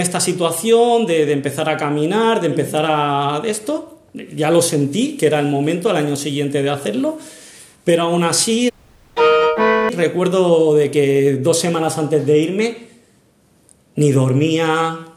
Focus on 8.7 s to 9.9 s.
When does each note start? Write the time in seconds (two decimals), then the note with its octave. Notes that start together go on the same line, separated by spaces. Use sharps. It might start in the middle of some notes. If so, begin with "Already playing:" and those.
9.17 A#4 D#5
9.57 A3 B4